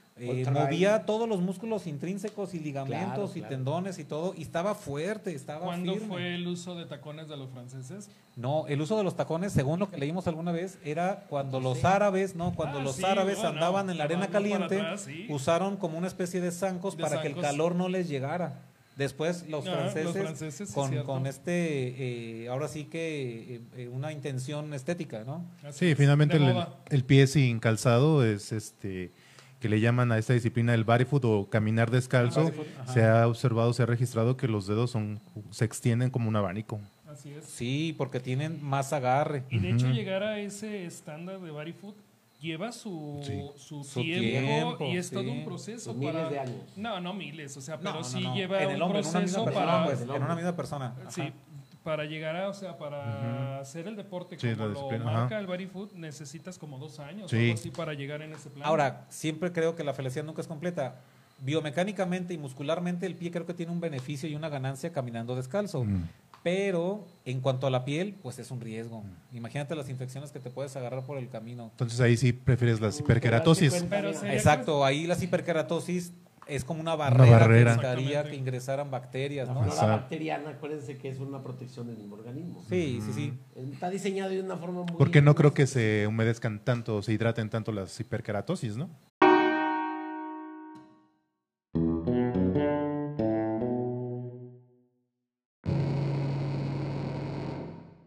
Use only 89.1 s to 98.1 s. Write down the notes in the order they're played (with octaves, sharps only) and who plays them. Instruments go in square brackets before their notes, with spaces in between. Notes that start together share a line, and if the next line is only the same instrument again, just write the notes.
[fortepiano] D#4 F#4 G5
[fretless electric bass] E2
B2
F#2
D3
A2
B2
[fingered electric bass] A1 G2 C#3 E3